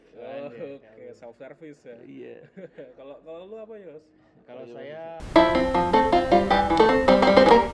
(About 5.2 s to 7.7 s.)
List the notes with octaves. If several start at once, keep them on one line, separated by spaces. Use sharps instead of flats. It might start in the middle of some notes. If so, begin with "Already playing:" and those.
F3 E4 E5
C4
F3
A3 C4 A4
C4 F4
G3 F4
E3 G3 G4
E3
A3 A4
C4
G3 C4 C5
C4 C5
G3
C4 C5
E3
A#3 A#4